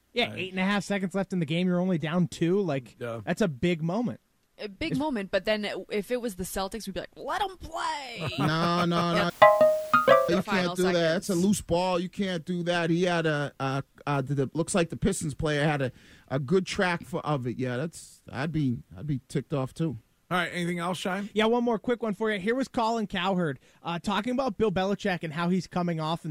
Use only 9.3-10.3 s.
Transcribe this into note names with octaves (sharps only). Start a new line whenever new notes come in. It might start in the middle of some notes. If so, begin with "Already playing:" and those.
D#5 E5 G#5 C6 B6
D#5
D#6 F6
C5 C#5 E5 D6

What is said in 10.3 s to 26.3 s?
You can't do that. That's a loose ball. You can't do that. He had a, a, a the, looks like the Pistons player had a, a good track for of it. Yeah, that's I'd be I'd be ticked off too. All right, anything else, Shine? Yeah, one more quick one for you. Here was Colin Cowherd uh, talking about Bill Belichick and how he's coming off in